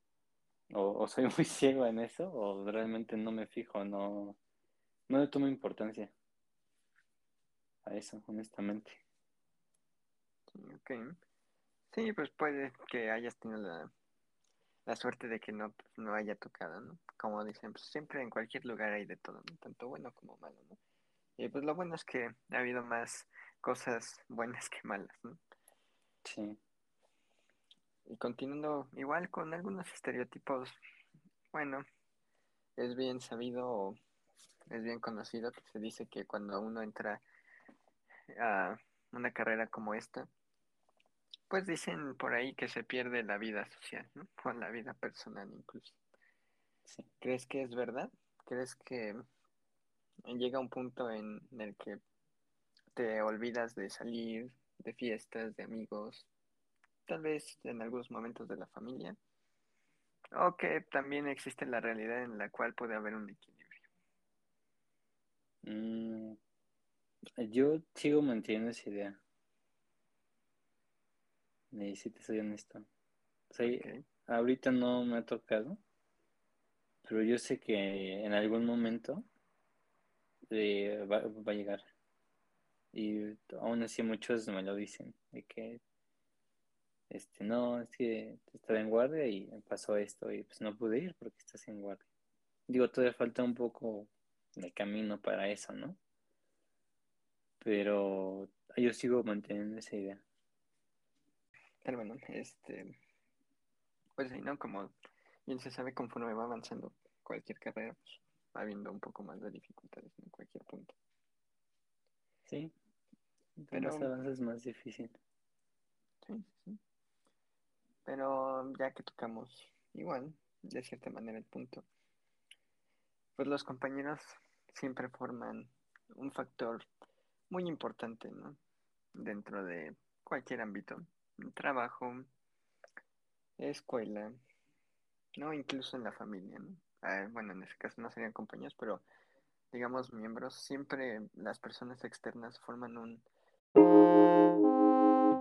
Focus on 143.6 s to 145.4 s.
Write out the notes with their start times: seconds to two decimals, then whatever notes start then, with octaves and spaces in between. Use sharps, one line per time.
143.76 F3 D#4 G#4
144.64 C4